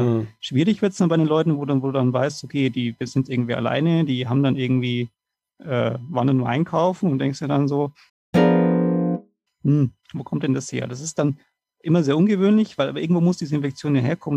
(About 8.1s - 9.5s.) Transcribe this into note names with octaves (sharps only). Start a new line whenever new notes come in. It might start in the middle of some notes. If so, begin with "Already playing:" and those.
F3 B3 D4 G#4 A#4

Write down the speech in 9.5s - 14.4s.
hm, wo kommt denn das her? Das ist dann immer sehr ungewöhnlich, weil aber irgendwo muss diese Infektion ja herkommen.